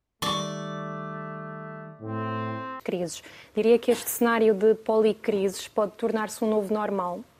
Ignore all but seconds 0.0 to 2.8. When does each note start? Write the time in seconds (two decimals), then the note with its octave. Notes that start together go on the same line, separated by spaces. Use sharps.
0.22 D#3 G3 A3 D5 C#6
2.01 A2 C4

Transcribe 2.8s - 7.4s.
crises. Diria que este cenário de policrises pode tornar-se um novo normal?